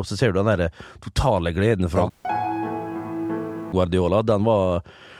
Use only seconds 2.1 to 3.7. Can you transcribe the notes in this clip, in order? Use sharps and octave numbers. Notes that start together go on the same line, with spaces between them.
F#5
A2 G#5
E3 A3
A2
E3 A3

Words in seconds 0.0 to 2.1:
Så ser du den der totale gleden fra Ja.